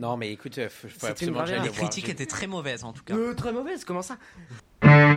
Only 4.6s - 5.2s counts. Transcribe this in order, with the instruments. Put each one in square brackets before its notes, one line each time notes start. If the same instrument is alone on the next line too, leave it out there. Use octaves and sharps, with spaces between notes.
[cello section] D3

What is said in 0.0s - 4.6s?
Non, mais écoute, il faut, faut C'est une absolument que vraie j'aille le Les voir. critiques étaient très mauvaises en tout cas. Euh, très mauvaise, comment ça?